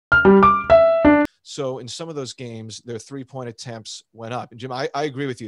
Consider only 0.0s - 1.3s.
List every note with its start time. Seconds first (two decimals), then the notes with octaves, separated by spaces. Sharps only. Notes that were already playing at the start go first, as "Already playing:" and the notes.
0.12 F6
0.25 G3
0.43 D6
0.70 E5
1.05 D4